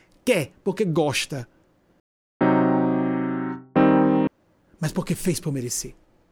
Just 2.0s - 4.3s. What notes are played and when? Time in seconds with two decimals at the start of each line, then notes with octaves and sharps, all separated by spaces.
2.41 C3 F#3 C4 D#4 G4
3.76 D#3 G3 C4 D#4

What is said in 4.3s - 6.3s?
mas porque fez por merecer.